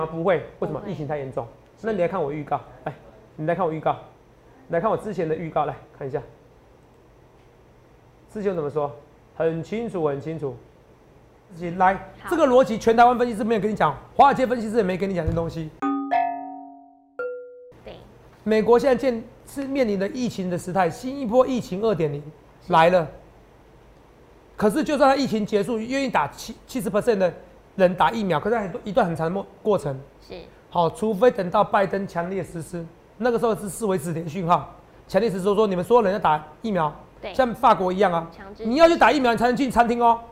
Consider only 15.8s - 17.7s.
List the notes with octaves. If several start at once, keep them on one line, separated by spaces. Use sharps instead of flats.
C#4 G4 D#6
D#5 F5 F#5 A#5
B4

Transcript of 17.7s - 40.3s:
对美国现在见是面临的疫情的时态，新一波疫情二点零来了。可是就算它疫情结束，愿意打七七十 percent 的 人打疫苗，可是很多一段很长的过过程。是好，除非等到拜登强烈实施，那个时候是视为指点讯号，强烈实施说说你们所有人要打疫苗，对像法国一样啊，强制你要去打疫苗，你才能进餐厅哦。